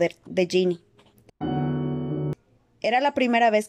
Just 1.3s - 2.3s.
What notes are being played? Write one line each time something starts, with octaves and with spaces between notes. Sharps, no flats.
E2 D3 F#3 F#5
E2 D3 F#3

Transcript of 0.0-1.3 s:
de, Ginny.